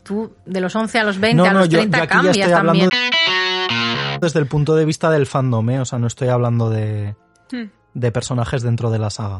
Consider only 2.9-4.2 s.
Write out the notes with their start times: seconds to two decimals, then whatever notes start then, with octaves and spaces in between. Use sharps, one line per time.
2.92 B3
3.13 E4
3.27 F#3
3.70 A#2
3.94 C#2